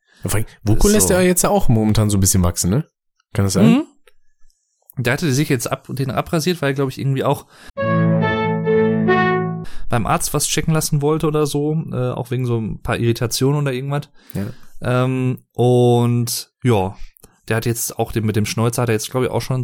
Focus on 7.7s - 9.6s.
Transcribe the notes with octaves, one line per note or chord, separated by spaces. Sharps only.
A2 E3 C#5
A4
A2 E3 A4
F#4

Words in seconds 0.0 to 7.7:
Ja, Vuko Ist lässt so. ja jetzt ja auch momentan so ein bisschen wachsen, ne? Kann das sein? Mhm. Der hatte sich jetzt ab, den abrasiert, weil er, glaube ich, irgendwie auch